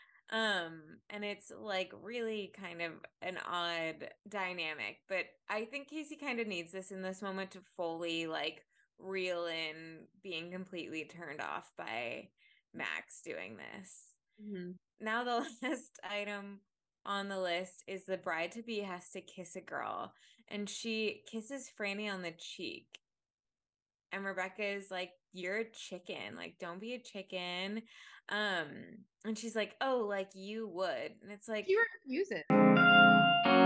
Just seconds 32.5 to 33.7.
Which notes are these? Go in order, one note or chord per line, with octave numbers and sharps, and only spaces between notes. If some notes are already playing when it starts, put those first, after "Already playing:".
Already playing: D3 F3 G#3 C4
F5
F#3 A#3 C#4